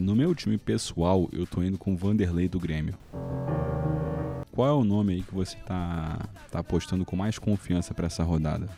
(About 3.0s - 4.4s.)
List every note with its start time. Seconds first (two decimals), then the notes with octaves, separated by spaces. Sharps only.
3.13 F1
3.30 F1
3.48 D#2
3.65 D#3
3.83 D#3
4.00 F1
4.18 D#4